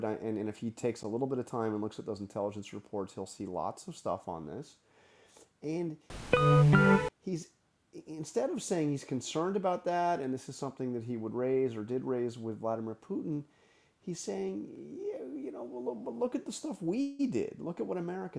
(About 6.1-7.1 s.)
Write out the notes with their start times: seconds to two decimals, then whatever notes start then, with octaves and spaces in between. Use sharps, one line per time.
6.33 D3 B4 D#6
6.73 G3 A4 B4 F6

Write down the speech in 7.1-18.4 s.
he's instead of saying he's concerned about that, and this is something that he would raise or did raise with Vladimir Putin, he's saying, yeah, you know, well, look at the stuff we did. Look at what America